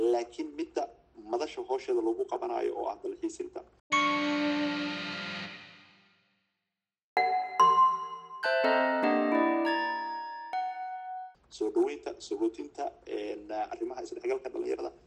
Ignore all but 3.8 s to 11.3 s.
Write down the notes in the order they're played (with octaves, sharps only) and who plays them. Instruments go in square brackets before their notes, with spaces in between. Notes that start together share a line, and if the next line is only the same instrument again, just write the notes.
[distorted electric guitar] G2 F3 [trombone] D4 [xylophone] C#6 C#7
[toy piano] F#5
C6
[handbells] C5 E5 A5 F#6 G6
C4 A4 D#5 A#5
A#3 D4 G4 D#5 F#5
E4 D5
A#5 G#6 A6
F#5